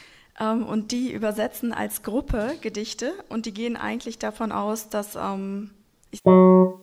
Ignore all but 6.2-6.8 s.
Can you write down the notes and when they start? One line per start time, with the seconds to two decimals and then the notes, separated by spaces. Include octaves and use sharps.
6.26 F#3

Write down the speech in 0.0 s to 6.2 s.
Ähm, und die übersetzen als Gruppe Gedichte und die gehen eigentlich davon aus, dass, ähm, ich